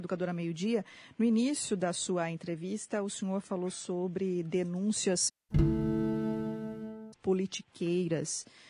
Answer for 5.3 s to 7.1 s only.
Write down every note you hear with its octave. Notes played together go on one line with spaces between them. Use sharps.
D3 A3 E4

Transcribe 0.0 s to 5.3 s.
Educadora Meio Dia. No início da sua entrevista, o senhor falou sobre denúncias